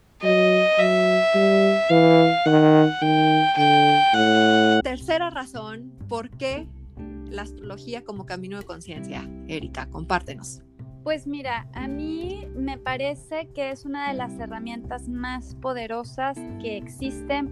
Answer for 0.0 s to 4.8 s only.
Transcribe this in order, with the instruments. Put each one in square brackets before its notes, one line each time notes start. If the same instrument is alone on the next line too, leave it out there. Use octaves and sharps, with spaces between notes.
[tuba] F#3 [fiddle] D#5
[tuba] F#3 [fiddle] E5
[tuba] G3
[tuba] E3 [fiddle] F5
[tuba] D#3 [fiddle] F#5
[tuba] D#3 [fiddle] G5
[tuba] D3 [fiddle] G5
[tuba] A2 [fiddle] F#5